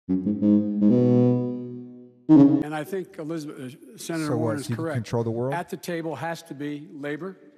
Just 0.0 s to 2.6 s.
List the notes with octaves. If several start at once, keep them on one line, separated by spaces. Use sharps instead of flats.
F#2
G#2
G#2
G#2
B2
D#3
C#3